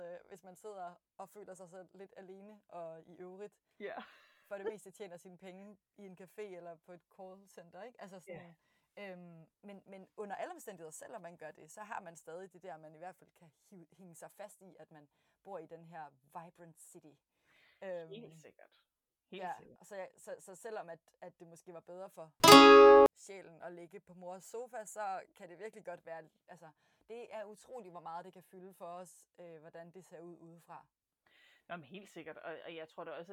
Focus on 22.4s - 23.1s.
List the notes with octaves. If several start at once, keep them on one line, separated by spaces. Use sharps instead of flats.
C#4 E4 G#4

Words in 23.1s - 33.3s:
sjælen at ligge på mors sofa, så kan det virkelig godt være, altså det er utroligt, hvor meget det kan fylde for os, øh, hvordan det ser ud udefra. Nå, men helt sikkert, og, og jeg tror da også,